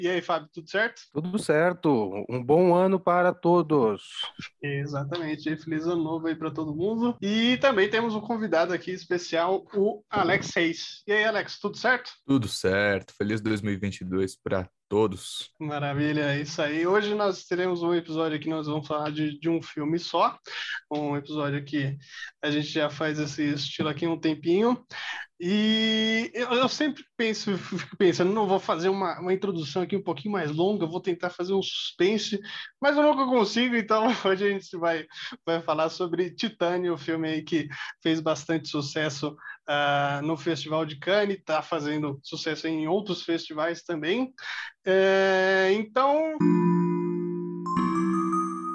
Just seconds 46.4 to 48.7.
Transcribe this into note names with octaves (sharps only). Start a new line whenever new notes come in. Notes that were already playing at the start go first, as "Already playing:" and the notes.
Already playing: F3 A3 D4 F4 B5
C6
F#3 B3 E4 C#6
D6
D#6
D#6